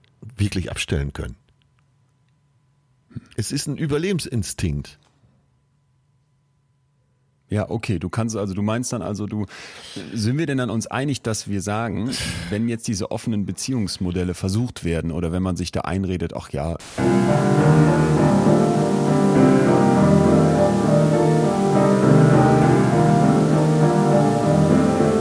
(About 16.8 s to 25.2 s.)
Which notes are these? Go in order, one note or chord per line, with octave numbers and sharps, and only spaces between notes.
C2 A#2 F3
D3 G3 D4
D#2 D#3 A#3
D#2 D3 F3
A#2 G3 C4 D#4
D#2 D3 A3 D4 F4
D3 G3 A#3
D3 G3 C4
C2 C3 F3 C4
G2 F3 A#3 D#4 G4
F2 D#3 G3
D#3 A3 C4 F4
A#2 G3 D4
D#3 A3 D#4
D#3 A#3 F4 A4
D3 G3 D4 G4
C3 G3 C4 D#4 A4
C2 C3 D#3 A3
D#2 D#3 A3 D#4 G4
C2 A#2 F3
D#3 G3 A#3 F4
D#3 A3 C4
D#3 A#3 D4 A4
D3 G3 A#3 F4
A#2 A3 D4 F4 A4
F2 D#3 G3
A2 A3 C4 G4
D3 A3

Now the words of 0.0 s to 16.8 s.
wirklich abstellen können. Es ist ein Überlebensinstinkt. Ja, okay, du kannst also, du meinst dann also, du, sind wir denn dann uns einig, dass wir sagen, wenn jetzt diese offenen Beziehungsmodelle versucht werden oder wenn man sich da einredet, ach ja,